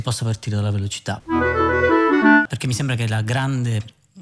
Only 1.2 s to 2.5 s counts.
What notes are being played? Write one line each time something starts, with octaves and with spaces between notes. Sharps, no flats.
E2 B2 B3 E4
F#4 B4
E4 A4
F#4 B4
B4
E4 A4
D4 F#4
A3 D4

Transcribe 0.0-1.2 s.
possa partire dalla velocità,